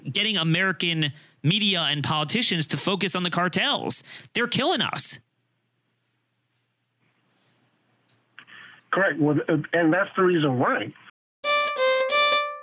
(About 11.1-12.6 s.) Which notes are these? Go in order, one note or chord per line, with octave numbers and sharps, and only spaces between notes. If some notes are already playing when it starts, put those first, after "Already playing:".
D5
C5
D5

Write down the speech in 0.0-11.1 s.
getting American media and politicians to focus on the cartels. They're killing us. Correct. Well, and that's the reason why.